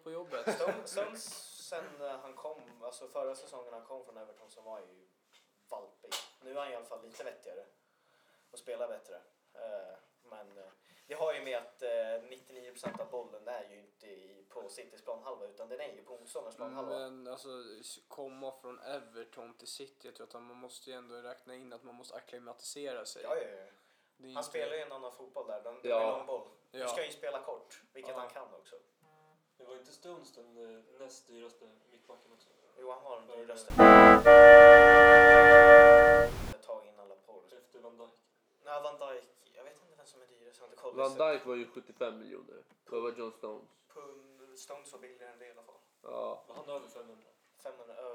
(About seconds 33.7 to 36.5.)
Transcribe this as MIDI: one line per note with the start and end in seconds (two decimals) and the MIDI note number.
33.78 34.14 45
33.78 34.14 52
33.78 34.14 56
33.78 34.14 59
33.78 34.14 60
33.78 34.14 64
34.26 36.24 62
34.26 36.24 66
34.26 36.24 70
34.26 36.24 74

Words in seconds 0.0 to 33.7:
på jobbet. Stones, Stones sen eh, han kom, alltså förra säsongen han kom från Everton så var han ju valpig. Nu är han i alla fall lite vettigare och spelar bättre. Men eh, det har ju med att eh, 99% av bollen är ju inte i, på Citys planhalva utan den är ju på motståndarens planhalva. Men alltså komma från Everton till City, jag tror att man måste ju ändå räkna in att man måste acklimatisera sig. Ja, ja, ja. Det är Han inte- spelar ju en annan fotboll där, den, den Ja. är lång boll. Ja. ska ju spela kort, vilket Ja. han kan också. Det var inte Stones den eh, näst dyraste mittbacken också? Jo, han har en dyraste